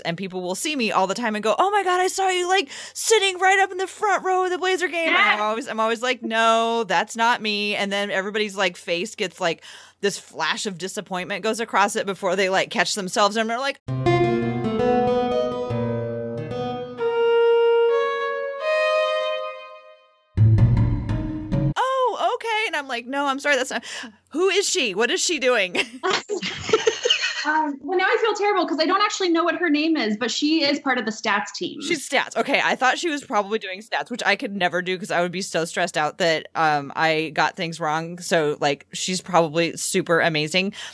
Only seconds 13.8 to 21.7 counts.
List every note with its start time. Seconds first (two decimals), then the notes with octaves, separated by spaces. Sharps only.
13.88 C3
14.06 F4
14.24 A#3
14.42 B2
14.64 A3
14.79 B3
15.07 B3
15.31 D#5
15.52 B4
15.70 A#2
16.37 D#3
16.51 B3
16.98 A#4
17.91 C#5
18.60 C5 D#5
20.37 A2
20.58 A#2
20.77 D4
21.09 D#4
21.52 C#3 D#4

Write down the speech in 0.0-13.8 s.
And people will see me all the time and go, Oh my God, I saw you like sitting right up in the front row of the Blazer game. And I'm always, I'm always like, No, that's not me. And then everybody's like face gets like, this flash of disappointment goes across it before they like catch themselves and they're like,